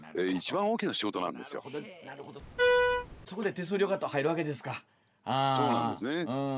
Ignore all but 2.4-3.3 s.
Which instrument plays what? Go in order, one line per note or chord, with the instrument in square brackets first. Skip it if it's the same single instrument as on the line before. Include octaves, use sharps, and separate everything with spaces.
[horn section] B4